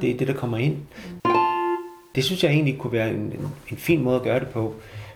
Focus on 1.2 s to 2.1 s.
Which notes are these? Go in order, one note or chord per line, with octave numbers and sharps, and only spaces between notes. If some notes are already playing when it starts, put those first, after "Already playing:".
F4 G5 A5